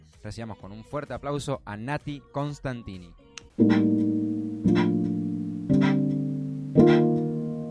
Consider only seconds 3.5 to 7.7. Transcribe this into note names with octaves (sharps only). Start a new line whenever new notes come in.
A2 G3 A#3 D#4
A2 F3 A#3 D4 F4
D3 G3 C4
D#3 A#3 F4